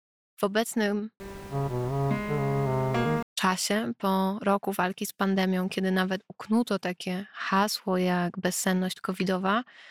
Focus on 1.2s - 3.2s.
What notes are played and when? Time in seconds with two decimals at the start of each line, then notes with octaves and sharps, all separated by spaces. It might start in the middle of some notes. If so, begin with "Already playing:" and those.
Already playing: G3
1.49 C#3
1.69 B2
1.91 C#3
2.11 G#3
2.29 D3
2.39 C#3
2.67 C3
2.94 B2 A#3
3.05 D#3